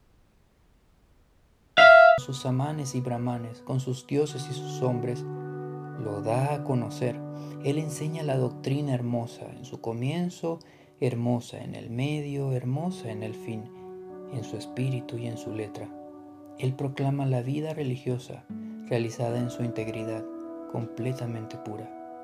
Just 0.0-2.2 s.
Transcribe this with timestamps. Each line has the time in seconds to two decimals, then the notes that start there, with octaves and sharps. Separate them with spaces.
1.78 E5 F5